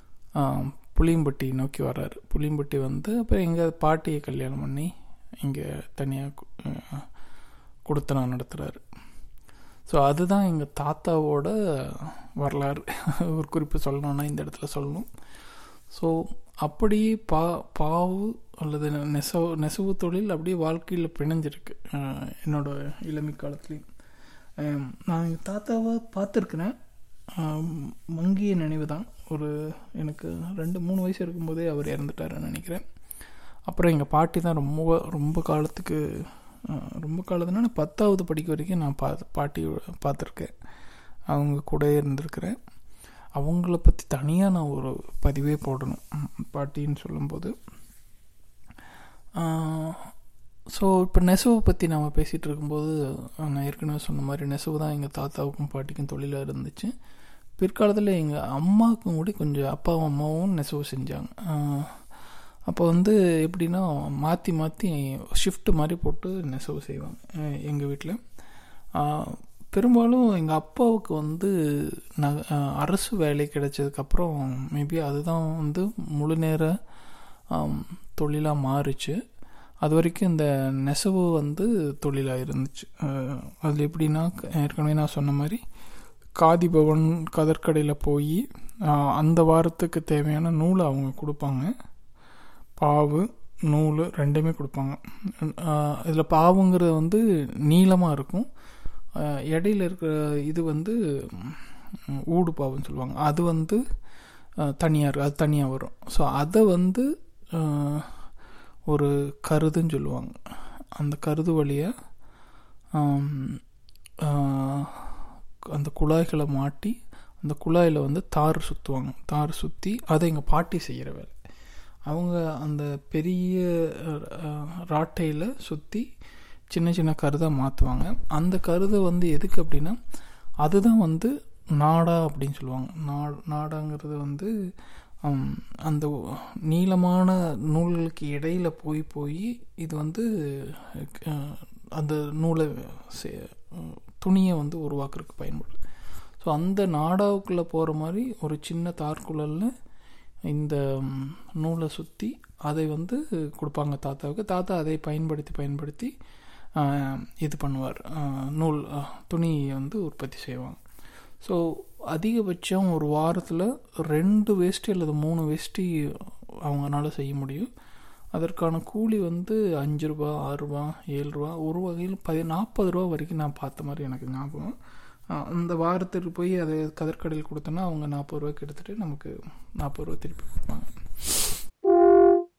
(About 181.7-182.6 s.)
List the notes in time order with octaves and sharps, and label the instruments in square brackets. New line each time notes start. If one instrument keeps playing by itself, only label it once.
[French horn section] F4 G4